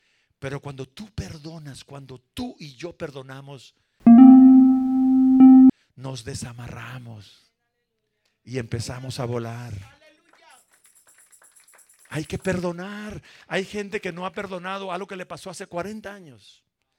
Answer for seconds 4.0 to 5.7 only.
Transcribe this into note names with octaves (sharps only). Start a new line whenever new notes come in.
A#3
C4
C4